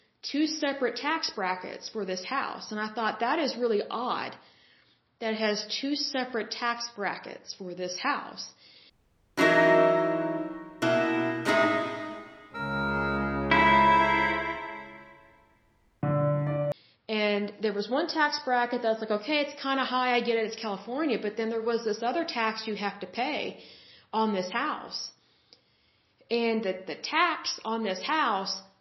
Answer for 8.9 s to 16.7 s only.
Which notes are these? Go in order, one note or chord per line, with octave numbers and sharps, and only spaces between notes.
E3 F#3 D#4 E4 A#4
B2 A#3 E4
A2 G#3 C4 D#4 G#4 E5
C#2 C#3 G#3 A#4 E6
E4 A4 C5 A#5
D3
D5